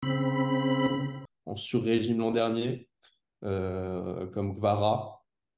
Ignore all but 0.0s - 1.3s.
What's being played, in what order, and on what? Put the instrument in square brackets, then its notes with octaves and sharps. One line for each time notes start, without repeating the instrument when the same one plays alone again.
[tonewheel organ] C#3 C4 B5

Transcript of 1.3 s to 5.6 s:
en sur-régime l'an dernier, comme Gvara.